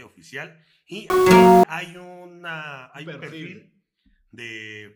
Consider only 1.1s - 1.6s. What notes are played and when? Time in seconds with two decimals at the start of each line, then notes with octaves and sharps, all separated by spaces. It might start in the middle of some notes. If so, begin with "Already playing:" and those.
Already playing: F#4
1.26 F#3 A#3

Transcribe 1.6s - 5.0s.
hay, una, hay un Perfil. de